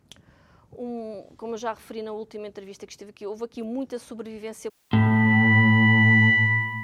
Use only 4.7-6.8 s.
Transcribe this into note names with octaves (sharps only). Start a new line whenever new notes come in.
A2 B5